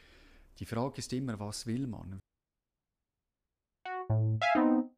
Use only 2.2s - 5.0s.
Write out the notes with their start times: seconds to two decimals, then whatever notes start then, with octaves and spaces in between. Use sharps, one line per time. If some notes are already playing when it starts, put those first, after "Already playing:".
3.85 F#4
4.10 A2
4.42 E5 F5 G#5
4.55 B3 C4 D#4